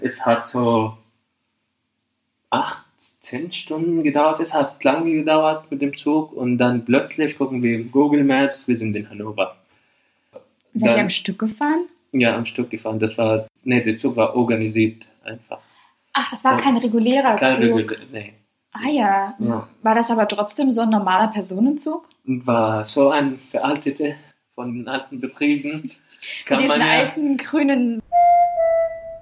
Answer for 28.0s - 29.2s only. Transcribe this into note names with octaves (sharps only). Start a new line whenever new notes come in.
F5
E5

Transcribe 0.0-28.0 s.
ist halt so acht, zehn Stunden gedauert. Es hat lange gedauert mit dem Zug und dann plötzlich gucken wir im Google Maps, wir sind in Hannover. Seid ihr am Stück gefahren? Ja, am Stück gefahren. Das war, nee, der Zug war organisiert einfach. Ach, das war kein regulärer kein Zug? Regulär, nee. Ah ja. ja. War das aber trotzdem so ein normaler Personenzug? War so ein veralteter von den alten Betrieben. Kann Mit diesen ja, alten grünen